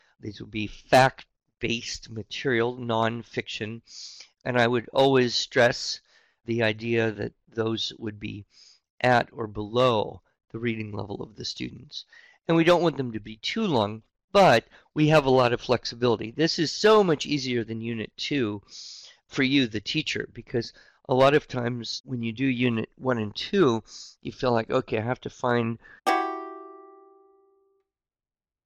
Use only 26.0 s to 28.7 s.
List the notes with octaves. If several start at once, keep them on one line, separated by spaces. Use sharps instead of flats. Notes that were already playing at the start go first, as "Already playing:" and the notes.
E4 F#4 G4